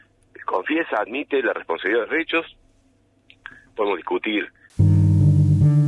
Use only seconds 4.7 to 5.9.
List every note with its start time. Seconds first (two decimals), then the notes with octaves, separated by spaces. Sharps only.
4.79 G2 D#3
5.20 D3
5.61 D3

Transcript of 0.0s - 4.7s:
Confiesa, admite la responsabilidad de los hechos. Podemos discutir